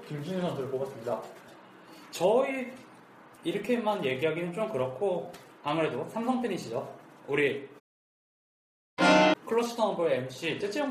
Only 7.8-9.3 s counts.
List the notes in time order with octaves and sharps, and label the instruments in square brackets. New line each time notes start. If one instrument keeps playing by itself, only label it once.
[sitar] D#3 F#3 F4 [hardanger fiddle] C4 D4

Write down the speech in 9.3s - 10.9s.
클로스 터너버의 MC 째째형